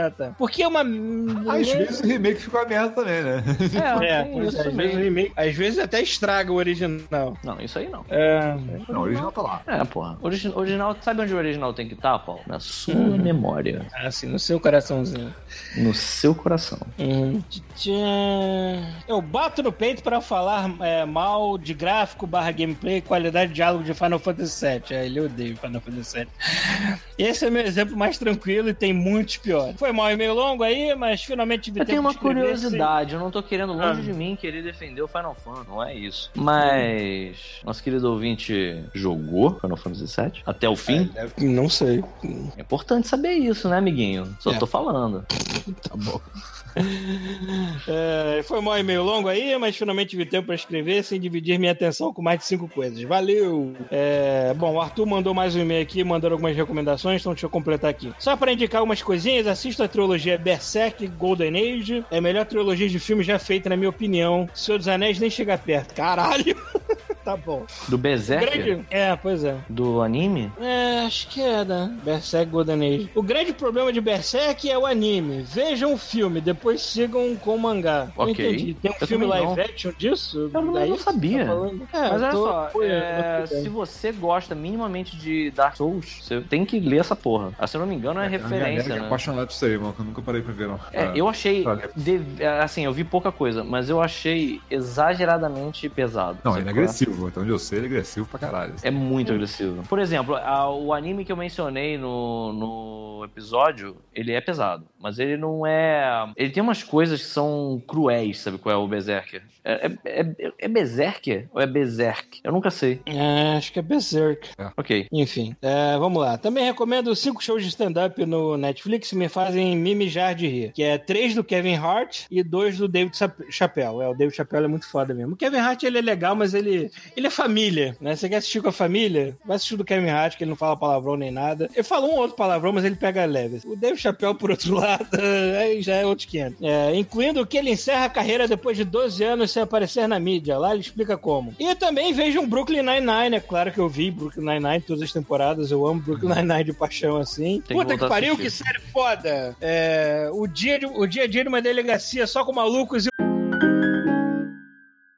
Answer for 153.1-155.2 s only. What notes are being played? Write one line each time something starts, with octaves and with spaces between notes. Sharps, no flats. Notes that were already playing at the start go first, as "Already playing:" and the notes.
Already playing: G6
F3 G#3 C4
F#6
D#3 G3 C4 D#4 G6
G#6
G6
D#3 G#3 C#4